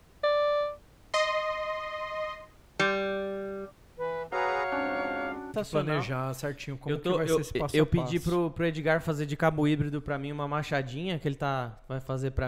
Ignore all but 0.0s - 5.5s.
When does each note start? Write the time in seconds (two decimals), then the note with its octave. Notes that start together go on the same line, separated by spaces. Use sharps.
0.24 D5
1.14 D#5 C6
2.79 G3
3.98 E3 B4
4.32 F#3 G#4 B4 C#5 F5 A#5
4.72 F2 G#2 C#4 D4